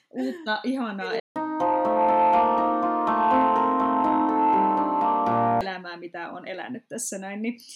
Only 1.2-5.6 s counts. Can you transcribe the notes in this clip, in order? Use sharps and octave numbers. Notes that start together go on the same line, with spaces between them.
D#4
F3
A3
A4
A#3
D#4
F4
A3
C4
A#4
A3
D#4
A4
G3
D4
A#3
A#2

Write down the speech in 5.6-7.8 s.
elämää, mitä on elänyt tässä näin. Niin,